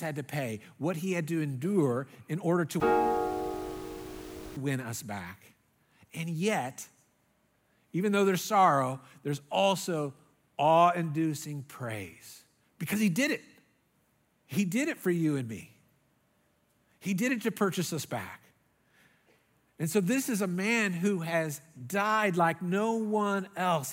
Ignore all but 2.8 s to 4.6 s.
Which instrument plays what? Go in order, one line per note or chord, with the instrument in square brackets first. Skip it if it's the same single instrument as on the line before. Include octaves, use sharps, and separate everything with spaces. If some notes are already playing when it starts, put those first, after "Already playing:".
[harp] G#3 A#3 D#4 F#4 A#4